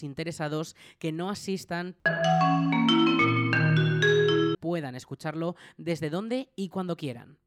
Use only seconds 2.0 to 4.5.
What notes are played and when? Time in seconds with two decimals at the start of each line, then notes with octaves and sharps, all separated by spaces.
2.06 E3
2.24 F#5
2.41 C#4
2.72 A#3
2.89 E4
3.07 C4
3.19 A#2
3.53 D#3
3.77 F#4
4.02 G#4
4.28 E4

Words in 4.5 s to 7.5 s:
puedan escucharlo desde donde y cuando quieran.